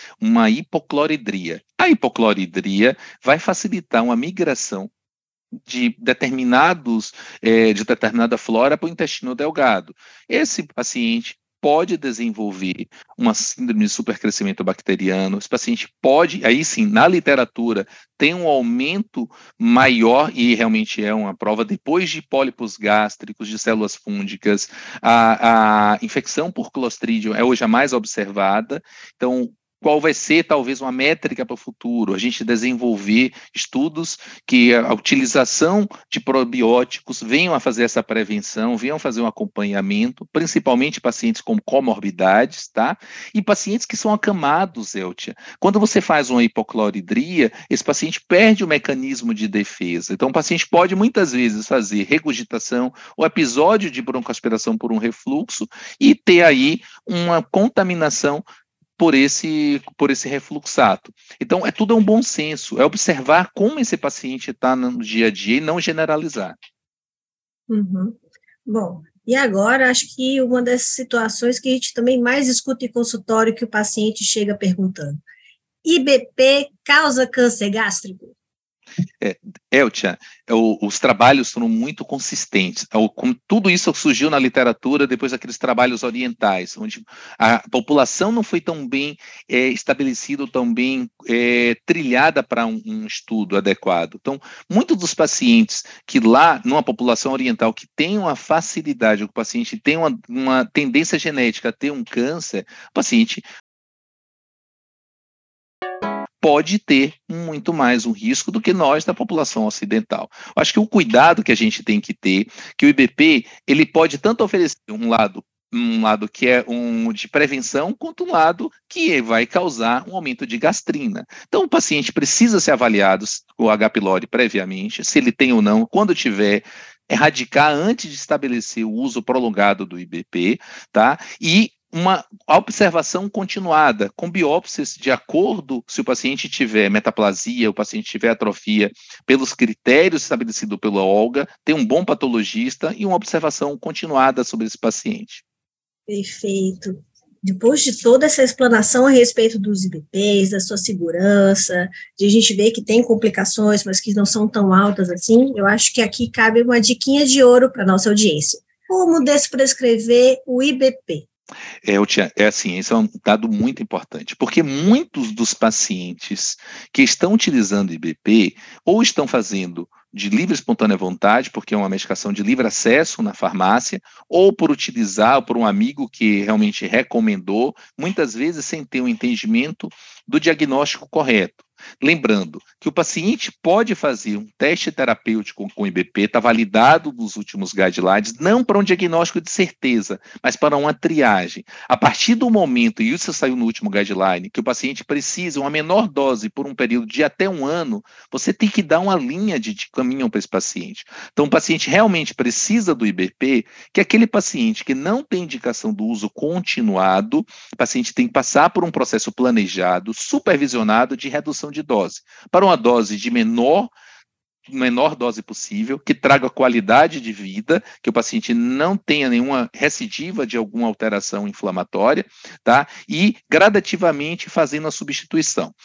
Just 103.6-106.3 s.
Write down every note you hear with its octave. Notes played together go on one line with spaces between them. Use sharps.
F#4 C#5 D5
G#3 B3 C#4 E4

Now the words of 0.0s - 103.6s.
uma hipocloridria. A hipocloridria vai facilitar uma migração de determinados, é, de determinada flora para o intestino delgado. Esse paciente pode desenvolver uma síndrome de supercrescimento bacteriano, esse paciente pode, aí sim, na literatura, tem um aumento maior, e realmente é uma prova, depois de pólipos gástricos, de células fúngicas, a, a infecção por Clostridium é hoje a mais observada, então qual vai ser talvez uma métrica para o futuro, a gente desenvolver estudos que a utilização de probióticos venham a fazer essa prevenção, venham a fazer um acompanhamento, principalmente pacientes com comorbidades, tá? E pacientes que são acamados, Eltia. Quando você faz uma hipocloridria, esse paciente perde o mecanismo de defesa. Então, o paciente pode muitas vezes fazer regurgitação ou episódio de broncoaspiração por um refluxo e ter aí uma contaminação por esse, por esse refluxato. Então, é tudo é um bom senso, é observar como esse paciente está no dia a dia e não generalizar. Uhum. Bom, e agora, acho que uma das situações que a gente também mais escuta em consultório que o paciente chega perguntando: IBP causa câncer gástrico? É, Eltia, é, os trabalhos foram muito consistentes. É, como tudo isso surgiu na literatura depois daqueles trabalhos orientais, onde a população não foi tão bem é, estabelecida, tão bem é, trilhada para um, um, estudo adequado. Então, muitos dos pacientes que lá, numa população oriental, que tem uma facilidade, o paciente tem uma, uma tendência genética a ter um câncer, o paciente